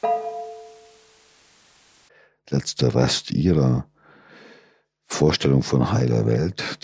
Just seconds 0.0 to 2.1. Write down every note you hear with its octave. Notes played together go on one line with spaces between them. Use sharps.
A4 F5 F#5 B5